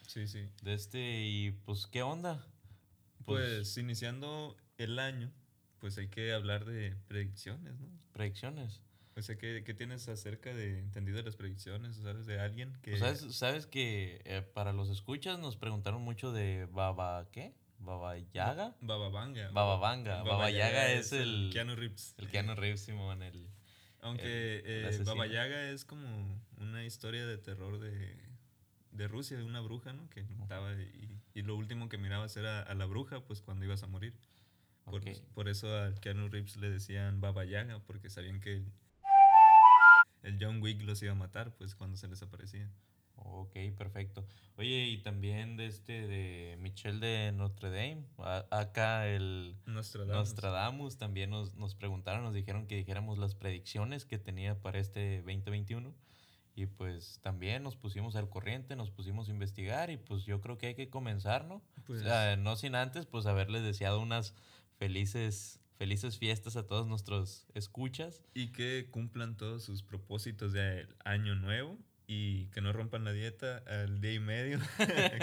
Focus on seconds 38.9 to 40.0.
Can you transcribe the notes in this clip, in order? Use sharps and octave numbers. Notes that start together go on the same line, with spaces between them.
G5
A5
B5
F6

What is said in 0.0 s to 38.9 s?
Sí, sí. De este, y pues, ¿qué onda? Pues iniciando el año, pues hay que hablar de predicciones, ¿no? Predicciones. O sea, ¿qué, qué tienes acerca de entendido de las predicciones? ¿Sabes de alguien que... Pues, ¿sabes, sabes que eh, para los escuchas nos preguntaron mucho de Baba, ¿qué? Baba Yaga. Baba Vanga. Baba Vanga. Baba Yaga es el- Keanu Reeves. El Keanu Reeves, Simón, el... Aunque el- el eh. Baba Yaga es como una historia de terror de, de Rusia, de una bruja, ¿no? Que mataba y, y lo último que mirabas era a la bruja, pues cuando ibas a morir. Por, Ok. por eso a Keanu Reeves le decían Baba Yaga, porque sabían que el,